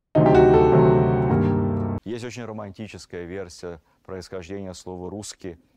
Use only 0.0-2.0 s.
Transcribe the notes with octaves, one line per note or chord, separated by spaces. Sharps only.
D2 C3 D#3 F#3 D#4
G4
F#4
A4
D2 C3 D#3 F#3
G2 D#3 G3 A#3